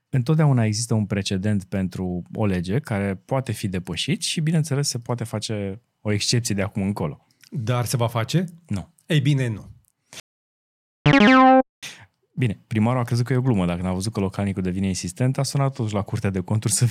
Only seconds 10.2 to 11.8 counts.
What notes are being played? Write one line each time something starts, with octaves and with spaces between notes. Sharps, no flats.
D3
C#4
G#3
C4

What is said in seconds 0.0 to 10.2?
Întotdeauna există un precedent pentru o lege care poate fi depășit și, bineînțeles, se poate face o excepție de acum încolo. Dar se va face? Nu. Ei bine, nu.